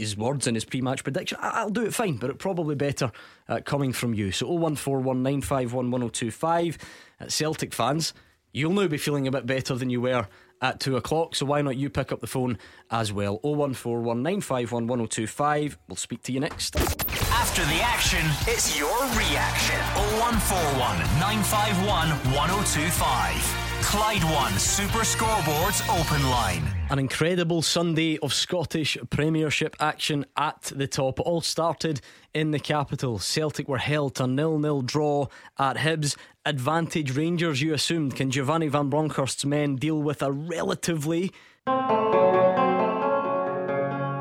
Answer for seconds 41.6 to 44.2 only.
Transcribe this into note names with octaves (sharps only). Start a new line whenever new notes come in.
C4
A3
F#3
F#3
C4
A3
C#4
F#3
C#3
C#3
C#4